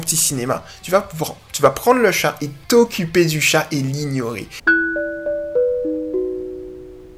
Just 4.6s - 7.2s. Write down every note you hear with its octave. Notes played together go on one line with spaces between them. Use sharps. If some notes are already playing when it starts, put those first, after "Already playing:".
E4 F#6 G#6
D5
D5
B4
D#4
F#4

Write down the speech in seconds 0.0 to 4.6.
petit cinéma, tu vas, tu vas prendre le chat et t'occuper du chat et l'ignorer.